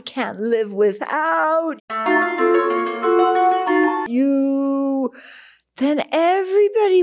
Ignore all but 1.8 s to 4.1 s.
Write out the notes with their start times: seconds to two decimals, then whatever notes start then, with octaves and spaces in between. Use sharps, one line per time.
1.90 A3
2.06 D#4 F4 F#4
2.22 F5
2.38 C4 F4 A4
2.54 C#5
2.70 A#3
2.86 A#3
3.02 F4 F#4 A4
3.19 F#5
3.35 F#4
3.51 F#4
3.67 D#4 F4 F#4
3.83 A5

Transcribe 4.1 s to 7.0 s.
you, then everybody